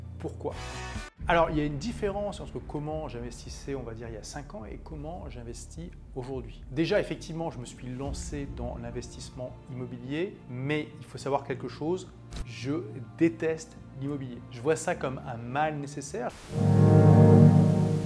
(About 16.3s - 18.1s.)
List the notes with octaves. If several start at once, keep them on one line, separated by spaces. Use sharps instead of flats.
G#2 D3 D#3 F#3 A#3